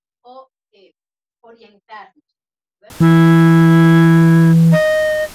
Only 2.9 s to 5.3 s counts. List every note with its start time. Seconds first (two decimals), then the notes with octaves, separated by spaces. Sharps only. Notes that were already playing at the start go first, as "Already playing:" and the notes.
3.00 E3 E4
4.72 D#5